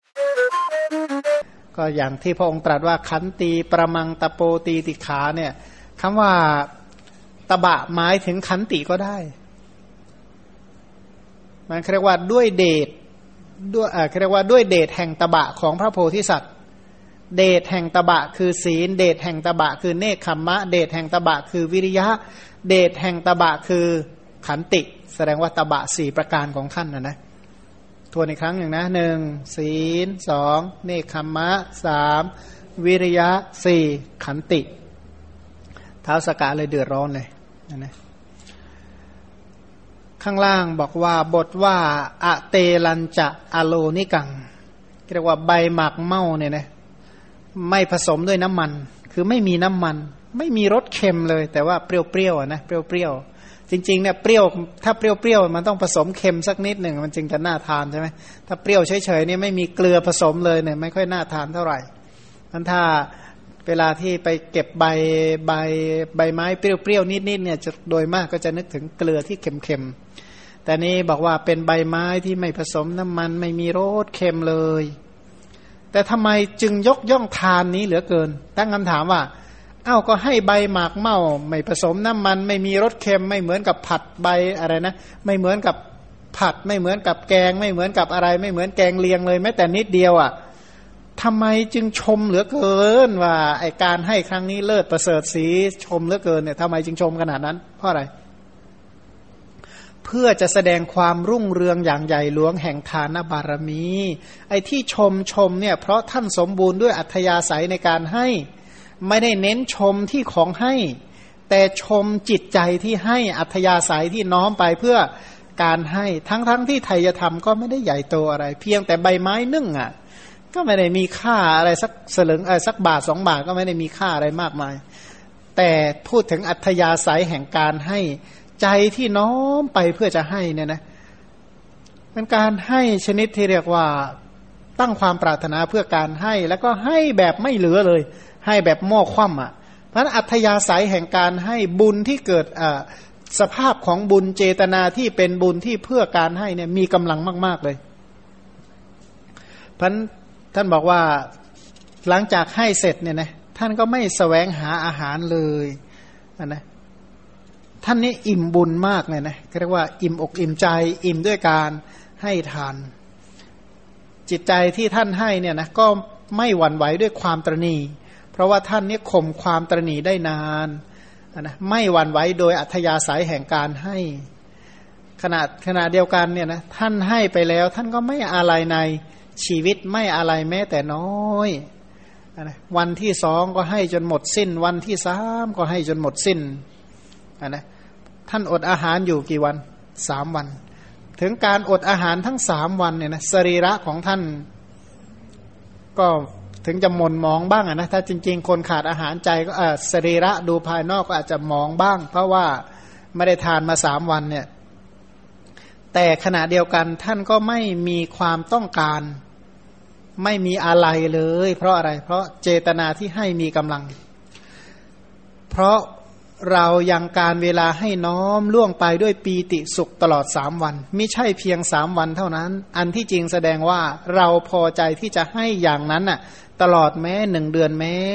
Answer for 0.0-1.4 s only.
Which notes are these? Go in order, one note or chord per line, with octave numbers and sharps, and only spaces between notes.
C#5
B4
C6
D#5
D#4
C#4
D5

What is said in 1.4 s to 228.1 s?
ก็อย่างที่พระองค์ตรัสว่าขันตีประมังตะโปตีติขาเนี่ยคำว่าตะบะหมายถึงขันติก็ได้มันเรียกว่าด้วยเดชด้วยอ่าเรียกว่าด้วยเดชแห่งตะบะของพระโพธิสัตว์เดชแห่งตะบะคือศีล เดชแห่งตะบะคือเนคขมมะ เดชแห่งตะบะคือวิริยะเดชแห่งตะบะคือขันติแสดงว่าตะบะสี่ประการของท่านนะนะทวนอีกครั้งหนึ่งนะหนึ่งศีลสองเนคขมมะสามวิริยะสี่ขันติเท้าสกาเลยเดือดร้อนเลยนะข้างล่างบอกว่าบทว่าอะเตลันจะอะโลนิกังเรียกว่าใบหมากเมาเนี่ยนะไม่ผสมด้วยน้ำมันคือไม่มีน้ำมันไม่มีรสเค็มเลย แต่ว่าเปรี้ยวๆนะเปรี้ยวๆจริงๆเนี่ยเปรี้ยวถ้าเปรี้ยวๆมันต้องผสมเค็มสักนิดหนึ่งมันจึงจะน่าทานใช่ไหมถ้าเปรี้ยวเฉยๆเนี่ยไม่มีเกลือผสมเลยเนี่ยไม่ค่อยน่าทานเท่าไหร่นั้นถ้าเวลาที่ไปเก็บใบใบใบไม้เปรี้ยวๆนิดๆเนี่ยจะโดยมากก็จะนึกถึงเกลือที่เค็มๆแต่นี้บอกว่าเป็นใบไม้ที่ไม่ผสมน้ำมันไม่มีรสเค็มเลยแต่ทำไมจึงยกย่องทานนี้เหลือเกิน ตั้งคำถามว่าเอ้าก็ให้ใบหมากเมาไม่ผสมน้ำมัน ไม่มีรสเค็มไม่เหมือนกับผัดใบอะไรนะไม่เหมือนกับผัดไม่เหมือนกับแกง ไม่เหมือนกับอะไร ไม่เหมือนแกงเลียงเลยแม้แต่นิดเดียวอะ่ะทำไมจึงชมเหลือเกินว่าไอการให้ครั้งนี้เลิศประเสริฐสีชมเหลือเกินเนี่ยทำไมจึงชมขนาดนั้น เพราะอะไรเพื่อจะแสดงความรุ่งเรืองอย่างใหญ่หลวงแห่งทานบารมีไอที่ชมชมเนี่ยเพราะท่านสมบูรณ์ด้วยอัธยาศัยในการให้ไม่ได้เน้นชมที่ของให้แต่ชมจิตใจที่ให้อัธยาศัยที่น้อมไปเพื่อการให้ทั้งๆทที่ไทยธรรมก็ไม่ได้ใหญ่โตอะไร เพียงแต่ใบไม้นึ่งอะก็ไม่ได้มีค่าอะไรสักสลึงเออสักบาทสองบาทก็ไม่ได้มีค่าอะไรมากมายแต่พูดถึงอัธยาศัยแห่งการให้ใจที่น้อมไปเพื่อจะให้เนี่ยนะเป็นการให้ชนิดที่เรียกว่าตั้งความปรารถนาเพื่อการให้ แล้วก็ให้แบบไม่เหลือเลยให้แบบหม้อคว่ำอะเพราะอัธยาศัยแห่งการให้บุญที่เกิดสภาพของบุญเจตนาที่เป็นบุญที่เพื่อการให้เนี่ยมีกำลังมาก ๆเลยพันท่านบอกว่าหลังจากให้เสร็จเนี่ยนะท่านก็ไม่สแสวงหาอาหารเลยนะท่านนี่อิ่มบุญมากเลยนะเรียกว่าอิ่มอกอิ่มใจอิ่มด้วยการให้ทานจิตใจที่ท่านให้เนี่ยนะก็ไม่หวั่นไหวด้วยความตรณีเพราะว่าท่านนี่ข่มความตรณีได้นานนะไม่หวั่นไหวโดยอัธยาศัยแห่งการให้ขนาดขณะเดียวกันเนี่ยนะท่านให้ไปแล้ว ท่านก็ไม่อะไรในชีวิตไม่อะไรแม้แต่น้อยนะวันที่สองก็ให้จนหมดสิ้น วันที่สามก็ให้จนหมดสิ้นนะท่านอดอาหารอยู่กี่วันสามวันถึงการอดอาหารทั้งสามวันเนี่ยนะสรีระของท่านก็ถึงจะมนมองบ้างนะถ้าจริง ๆ คนขาดอาหารใจก็สรีระดูภายนอกก็อาจจะมองบ้าง เพราะว่าไม่ได้ทานมาสามวันเนี่ยแต่ขณะเดียวกันท่านก็ไม่มีความต้องการไม่มีอะไรเลย เพราะอะไร เพราะเจตนาที่ให้มีกำลังเพราะเรายังการเวลาให้น้อมล่วงไปด้วยปีติสุขตลอดสามวันไม่ใช่เพียงสามวันเท่านั้น อันที่จริงแสดงว่าเราพอใจที่จะให้อย่างนั้นน่ะตลอดแม้หนึ่งเดือนแม้